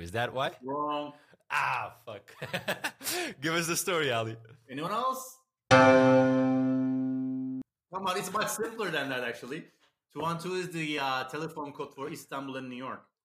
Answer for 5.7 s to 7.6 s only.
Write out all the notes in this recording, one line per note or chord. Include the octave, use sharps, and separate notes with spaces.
C3 G5 A5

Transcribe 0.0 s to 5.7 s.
Is that why? Wrong. Ah, fuck. Give us the story, Ali. Anyone else?